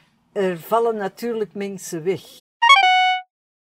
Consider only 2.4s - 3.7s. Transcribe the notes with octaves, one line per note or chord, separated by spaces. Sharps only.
A#5
C#6
G5
F#5